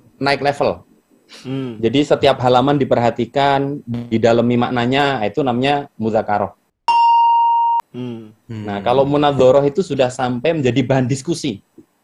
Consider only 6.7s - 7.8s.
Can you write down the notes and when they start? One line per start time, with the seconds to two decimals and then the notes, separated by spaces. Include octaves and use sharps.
6.88 A#5